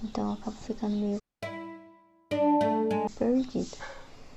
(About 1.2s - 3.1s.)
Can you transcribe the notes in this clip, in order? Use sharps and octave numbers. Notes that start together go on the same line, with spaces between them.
E4
D4
A3
G#3